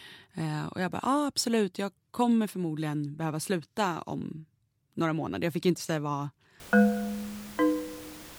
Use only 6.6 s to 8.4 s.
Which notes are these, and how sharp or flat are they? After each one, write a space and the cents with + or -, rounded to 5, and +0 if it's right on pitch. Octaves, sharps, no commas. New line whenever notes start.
G#3 +0 B4 +0
D#4 -25 B4 +0